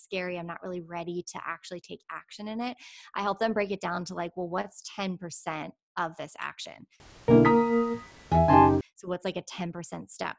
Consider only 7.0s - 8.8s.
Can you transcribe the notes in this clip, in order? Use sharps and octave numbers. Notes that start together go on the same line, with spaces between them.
B1 D3 A#3 E4 A#4
A#5 D#6 B6
E2 E5 G#5
F#1 D#4 G4 G#5 A5 C6